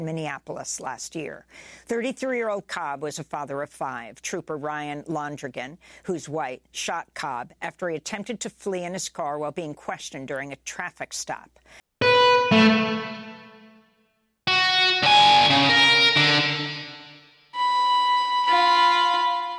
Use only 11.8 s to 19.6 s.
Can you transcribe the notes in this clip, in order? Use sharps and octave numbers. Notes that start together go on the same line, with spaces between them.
B4
A3
F#4
D3 G#5
C#3
A#4
D3
B5
F4 B5